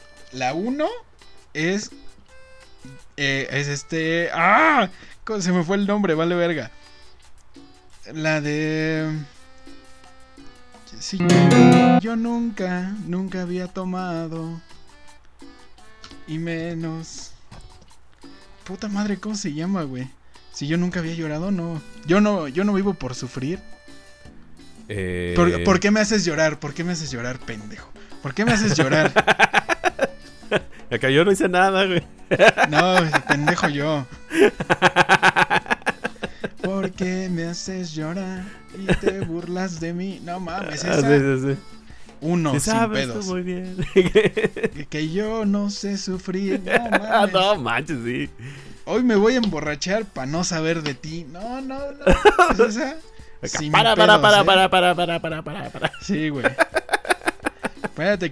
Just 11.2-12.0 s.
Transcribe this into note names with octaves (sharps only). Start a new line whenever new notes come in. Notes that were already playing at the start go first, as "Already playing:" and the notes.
Already playing: F3
C#3 C#4
F3 B3
F3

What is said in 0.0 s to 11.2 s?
La uno es. Eh, es este. ¡Ah! Se me fue el nombre, vale verga. La de si